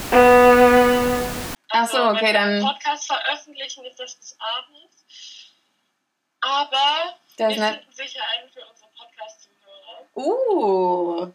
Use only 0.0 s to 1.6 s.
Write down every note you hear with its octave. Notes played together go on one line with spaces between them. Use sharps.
B3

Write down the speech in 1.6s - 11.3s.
Also, Ach so, okay, wenn wir dann. Podcast veröffentlichen, ist das bis abends. Aber das wir finden sicher einen für unsere Podcast-Zuhörer. Uh.